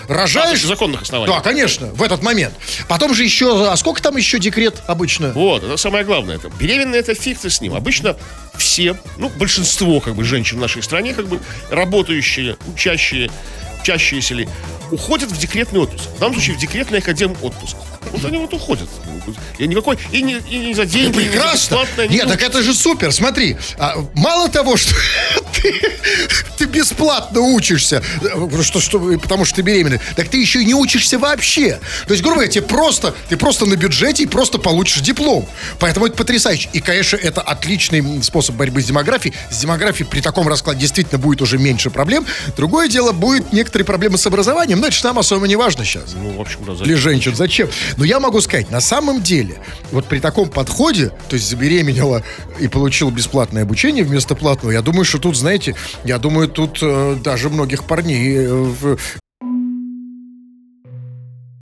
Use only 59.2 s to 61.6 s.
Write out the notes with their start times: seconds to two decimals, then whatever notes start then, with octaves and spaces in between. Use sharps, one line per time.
59.41 B3
60.85 B2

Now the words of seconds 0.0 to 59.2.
Рожаешь. законных основаниях. Да, конечно, в этот момент. Потом же еще, а сколько там еще декрет обычно? Вот, это самое главное. Это беременная это фиг ты с ним. Обычно все, ну, большинство, как бы, женщин в нашей стране, как бы, работающие, учащие, учащиеся ли, уходят в декретный отпуск. В данном случае в декретный академ отпуск. Вот они вот уходят. И никакой, и не, и не за деньги, не Прекрасно. бесплатно. Нет, так это же супер. Смотри, а, мало того, что ты ты бесплатно учишься, э, что, что, потому что ты беременна, так ты еще и не учишься вообще. То есть, грубо говоря, тебе просто, ты просто на бюджете и просто получишь диплом. Поэтому это потрясающе. И, конечно, это отличный способ борьбы с демографией. С демографией при таком раскладе действительно будет уже меньше проблем. Другое дело, будет некоторые проблемы с образованием, но это же нам особо не важно сейчас. Ну, в общем, да, Для женщин зачем? Но я могу сказать, на самом деле, вот при таком подходе, то есть забеременела и получила бесплатное обучение вместо платного, я думаю, что тут, знаете, я думаю, тут э, даже многих парней э,